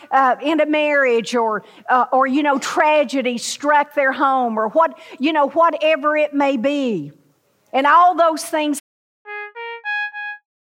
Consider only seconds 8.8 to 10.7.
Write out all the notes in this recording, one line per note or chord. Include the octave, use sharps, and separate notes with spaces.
G#4
A#4
G#5
G#5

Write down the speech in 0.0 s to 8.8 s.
uh, in a marriage or, uh, or, you know, tragedy struck their home or what, you know, whatever it may be. And all those things